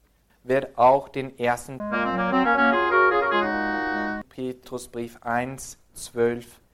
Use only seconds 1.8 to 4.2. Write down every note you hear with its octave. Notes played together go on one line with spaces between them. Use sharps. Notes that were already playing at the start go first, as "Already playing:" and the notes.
Already playing: G#3
A#2 A#3
C4
F#3
A#3
F#3 C4
A#3 C#4
F#3
A#3 C#4
C#3 F4 G#4
C#3 F#4 A#4
C#3 F4 G#4
F#4 A#4
G#3 F4 G#4
D#4 F#4
A#2
A#2
G#3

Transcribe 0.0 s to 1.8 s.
wird auch den 1.